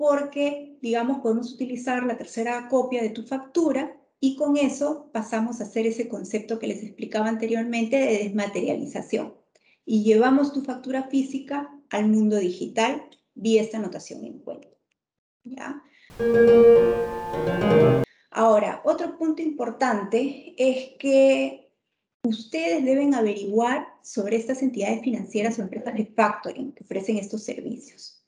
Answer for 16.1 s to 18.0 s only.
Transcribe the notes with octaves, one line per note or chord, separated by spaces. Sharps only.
A#3
A#3
A#3
F3
D#3
F3
G#3
D#3
C3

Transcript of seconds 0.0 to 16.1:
Porque, digamos, podemos utilizar la tercera copia de tu factura y con eso pasamos a hacer ese concepto que les explicaba anteriormente de desmaterialización. Y llevamos tu factura física al mundo digital vía esta anotación en cuenta. ¿ya?